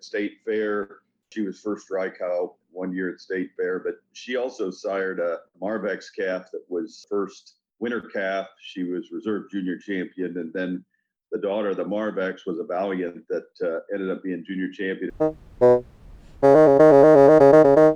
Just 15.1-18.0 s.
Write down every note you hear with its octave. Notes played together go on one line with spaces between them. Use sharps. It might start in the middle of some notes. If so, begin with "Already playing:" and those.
D#3
B2
C#3
D#3
C#3
D#3
C#3
D#3
C#3
D#3
C#3
D#3
C#3
D#3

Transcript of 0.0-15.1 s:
state fair. She was first dry cow one year at State Fair, but she also sired a Marvex calf that was first winter calf. She was reserve junior champion, and then the daughter of the Marvex was a Valiant that uh, ended up being junior champion